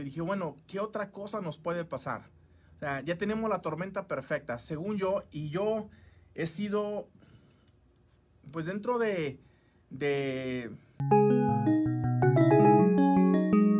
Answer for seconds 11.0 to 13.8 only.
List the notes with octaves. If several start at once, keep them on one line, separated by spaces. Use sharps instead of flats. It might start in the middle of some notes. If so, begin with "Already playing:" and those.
Already playing: C#3
G#3 G#4 G#5
B3
A#2
D#4
B2
B2
C#3 F#4 F#5
E4 E5
D#4
G#4 G#5
G#3
G#4 G#5
F#3
C#4
F#3
D#4
G#3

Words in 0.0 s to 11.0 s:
Y dije, bueno, ¿qué otra cosa nos puede pasar? O sea, ya tenemos la tormenta perfecta, según yo, y yo he sido, pues dentro de, de